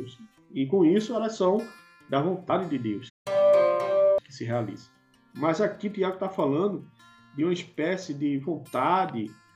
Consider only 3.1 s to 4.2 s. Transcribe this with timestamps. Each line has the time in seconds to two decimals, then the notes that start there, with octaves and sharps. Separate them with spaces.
3.27 G3 B3
3.53 F3
3.80 G3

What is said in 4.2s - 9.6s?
que se realiza. Mas aqui Tiago está falando de uma espécie de vontade,